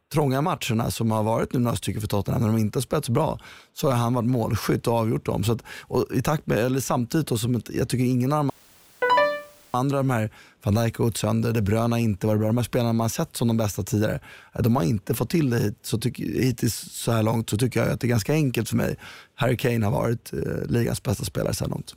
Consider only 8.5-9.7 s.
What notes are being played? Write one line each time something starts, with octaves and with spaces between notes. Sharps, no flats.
B4
B5
D5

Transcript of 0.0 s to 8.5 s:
trånga matcherna som har varit nu några stycken för Tottenham, när de inte har spelat så bra. Så har han varit målskytt och avgjort dem. Så att, och i takt med, eller samtidigt, då, som jag tycker ingen av de